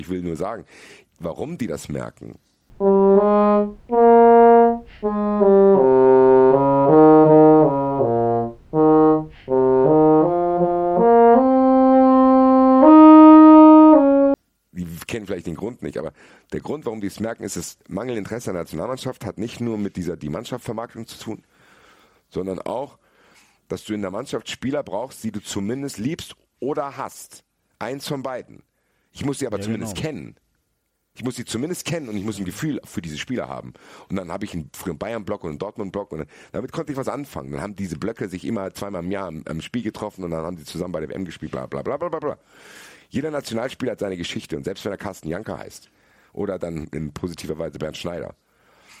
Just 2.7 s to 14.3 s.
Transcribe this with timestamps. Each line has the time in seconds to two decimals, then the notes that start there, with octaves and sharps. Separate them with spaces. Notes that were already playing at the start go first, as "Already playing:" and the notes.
2.81 G3
3.17 G#3
3.92 A#3
5.03 G#3
5.41 G3
5.77 C3
6.52 C#3
6.88 D#3
7.25 D#3
7.64 C#3
8.01 A#2
8.74 D#3
9.49 C3
9.86 D#3
10.23 F3
10.60 F3
10.98 A#3
11.35 C4
12.83 D#4
13.94 C#4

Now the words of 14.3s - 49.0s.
Die kennen vielleicht den Grund nicht, aber der Grund, warum die es merken, ist das Mangelinteresse an der Nationalmannschaft, hat nicht nur mit dieser die Mannschaftsvermarktung zu tun, sondern auch, dass du in der Mannschaft Spieler brauchst, die du zumindest liebst oder hast. Eins von beiden. Ich muss sie aber Ja, zumindest genau. kennen. Ich muss sie zumindest kennen und ich muss ein Gefühl für diese Spieler haben. Und dann habe ich einen, früher einen Bayern-Block und einen Dortmund-Block und dann, damit konnte ich was anfangen. Dann haben diese Blöcke sich immer zweimal im Jahr am, am Spiel getroffen und dann haben sie zusammen bei der WM gespielt, bla bla bla bla bla. Jeder Nationalspieler hat seine Geschichte und selbst wenn er Carsten Janker heißt oder dann in positiver Weise Bernd Schneider.